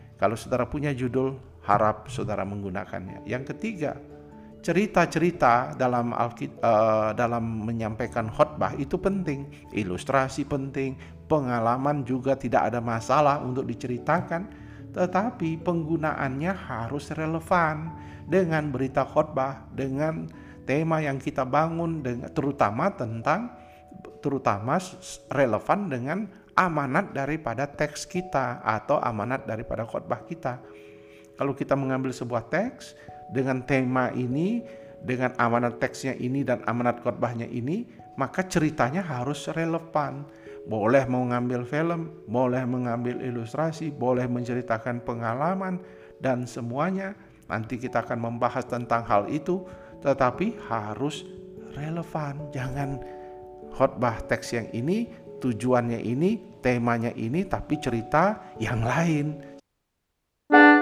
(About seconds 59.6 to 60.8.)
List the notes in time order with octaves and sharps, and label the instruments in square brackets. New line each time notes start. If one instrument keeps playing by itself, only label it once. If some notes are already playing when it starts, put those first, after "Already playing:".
[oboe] D4 [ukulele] G#4 B4 F#5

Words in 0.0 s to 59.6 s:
kalau saudara punya judul, harap saudara menggunakannya. Yang ketiga, cerita-cerita dalam Alkit uh, dalam menyampaikan khotbah itu penting, ilustrasi penting, pengalaman juga tidak ada masalah untuk diceritakan, tetapi penggunaannya harus relevan dengan berita khotbah, dengan tema yang kita bangun, dengan, terutama tentang terutama relevan dengan amanat daripada teks kita atau amanat daripada khotbah kita. Kalau kita mengambil sebuah teks dengan tema ini, dengan amanat teksnya ini dan amanat khotbahnya ini, maka ceritanya harus relevan. Boleh mengambil film, boleh mengambil ilustrasi, boleh menceritakan pengalaman dan semuanya. Nanti kita akan membahas tentang hal itu, tetapi harus relevan. Jangan khotbah teks yang ini tujuannya ini, temanya ini, tapi cerita yang lain.